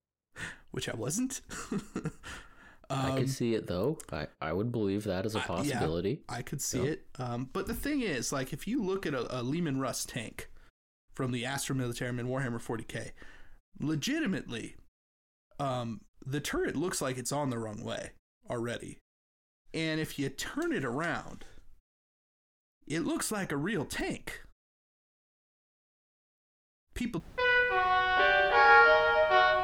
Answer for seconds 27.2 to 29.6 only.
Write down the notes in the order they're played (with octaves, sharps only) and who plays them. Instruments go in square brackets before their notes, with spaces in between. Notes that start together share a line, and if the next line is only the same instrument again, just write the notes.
[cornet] B4
F#4
[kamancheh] G4 D5
[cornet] A#4 [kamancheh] G#5 C#6
[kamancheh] D#5
[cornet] F#4